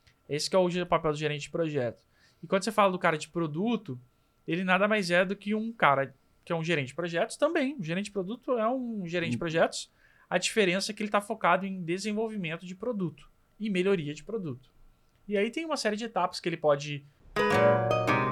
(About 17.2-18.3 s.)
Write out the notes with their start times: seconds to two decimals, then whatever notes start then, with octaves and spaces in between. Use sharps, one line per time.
17.36 G#3 B4
17.50 A#2 F#3 A#3
17.91 D#5
18.07 C3 G#3 D#4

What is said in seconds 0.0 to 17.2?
Esse que é o papel do gerente de projeto. E quando você fala do cara de produto, ele nada mais é do que um cara que é um gerente de projetos também. O gerente de produto é um gerente de projetos. A diferença é que ele está focado em desenvolvimento de produto e melhoria de produto. E aí tem uma série de etapas que ele pode